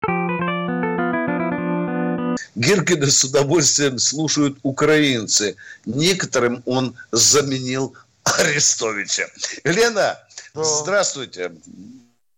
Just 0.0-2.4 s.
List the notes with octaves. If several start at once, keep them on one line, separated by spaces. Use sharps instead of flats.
A4
F3 G4
B4
F3 C5
D5
B3
A4
B3 F4
E4
F3 D4
E4
D4
F3
B3
B3